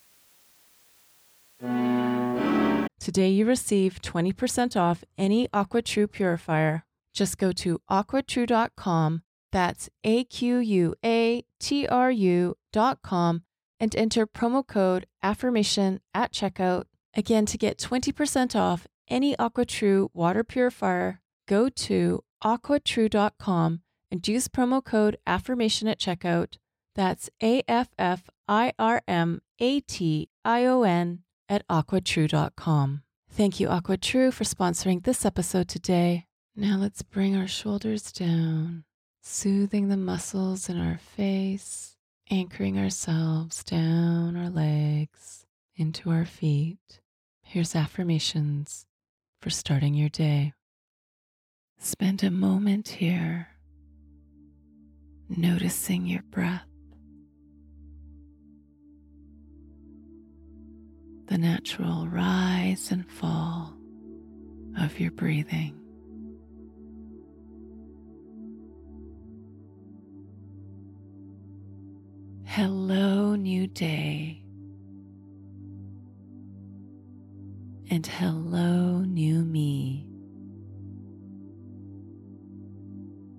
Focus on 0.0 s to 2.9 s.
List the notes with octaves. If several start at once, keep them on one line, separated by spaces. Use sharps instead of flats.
B2 A3 B3 F4
C#2 F#3 A3 D4 E4 G4